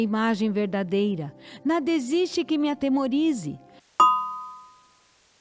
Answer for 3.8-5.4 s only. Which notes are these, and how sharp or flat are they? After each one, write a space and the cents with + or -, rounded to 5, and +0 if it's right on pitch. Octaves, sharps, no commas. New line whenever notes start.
B5 +35 D#6 +0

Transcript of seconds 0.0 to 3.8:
imagem verdadeira. Nada existe que me atemorize.